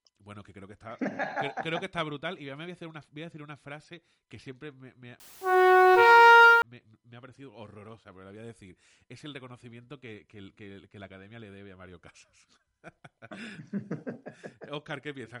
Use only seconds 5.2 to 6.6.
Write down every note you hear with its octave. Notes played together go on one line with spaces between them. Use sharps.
F#4
A#4